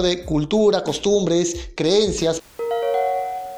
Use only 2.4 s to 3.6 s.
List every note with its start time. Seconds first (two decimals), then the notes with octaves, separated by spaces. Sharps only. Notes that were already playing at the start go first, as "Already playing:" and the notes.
2.59 A#4
2.71 F5
2.82 C#5
2.94 F#5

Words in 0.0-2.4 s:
de cultura, costumbres, creencias,